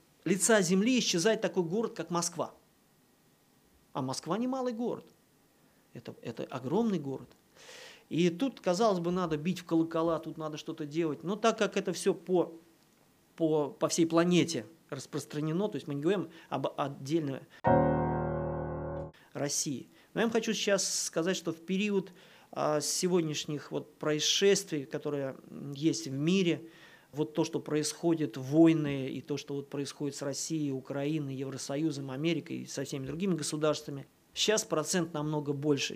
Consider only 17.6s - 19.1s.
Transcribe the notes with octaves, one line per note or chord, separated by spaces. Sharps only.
D#1 C#4 C5 F#5 A#5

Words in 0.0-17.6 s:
лица земли исчезает такой город, как Москва. А Москва не малый город. Это, это огромный город. И тут, казалось бы, надо бить в колокола, тут надо что-то делать. Но так как это все по, по, по всей планете распространено, то есть мы не говорим об отдельной